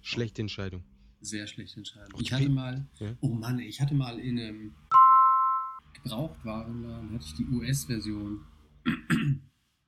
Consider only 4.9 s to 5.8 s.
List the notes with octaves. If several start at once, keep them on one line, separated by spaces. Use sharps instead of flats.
C6 E6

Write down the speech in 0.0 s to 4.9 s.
schlechte Entscheidung. Sehr schlechte Entscheidung. Ich hatte mal, Ja. oh Mann, ich hatte mal in einem